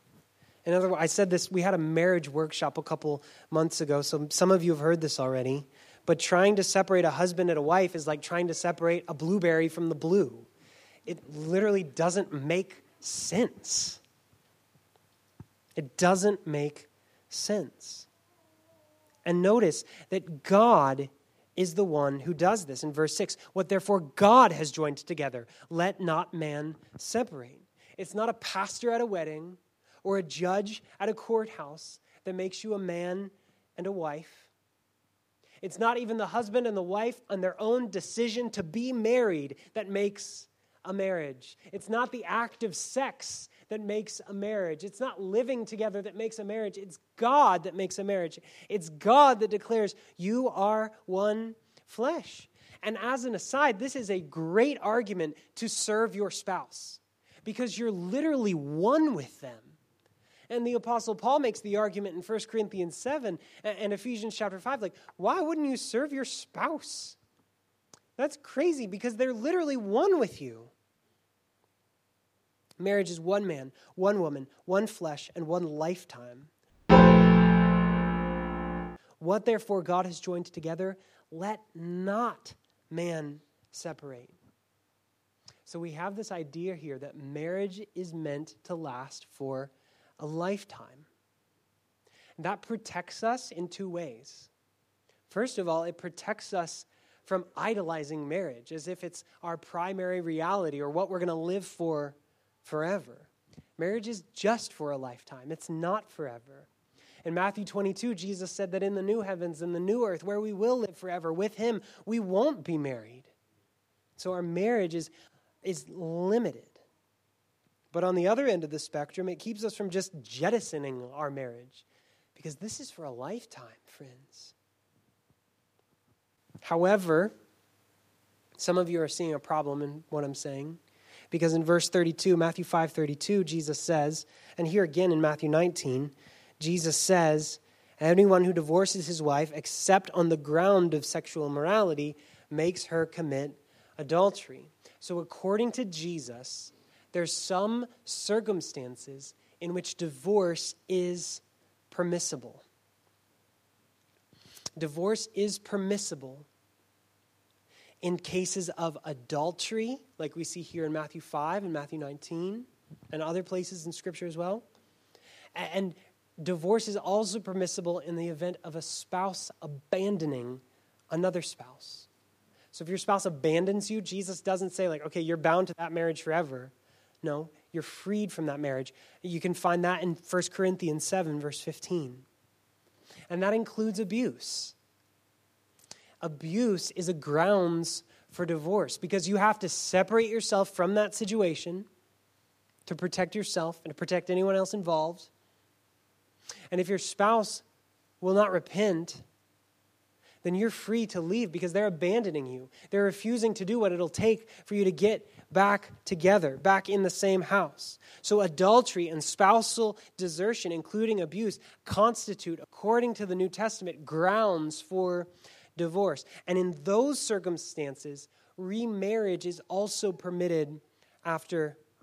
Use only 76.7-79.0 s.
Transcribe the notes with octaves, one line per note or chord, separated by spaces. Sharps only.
A#1 A3 G4 B4 C5